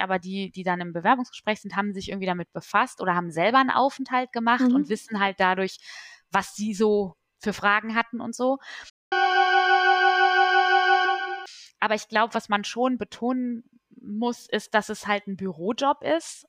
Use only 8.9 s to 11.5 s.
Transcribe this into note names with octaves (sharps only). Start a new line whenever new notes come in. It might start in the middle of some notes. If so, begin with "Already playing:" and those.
F#4 G5